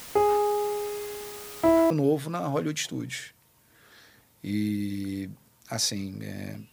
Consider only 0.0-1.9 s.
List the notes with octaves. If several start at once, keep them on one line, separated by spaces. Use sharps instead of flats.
G#4
E4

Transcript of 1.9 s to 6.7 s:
ano novo na Hollywood Studios. E, assim, é,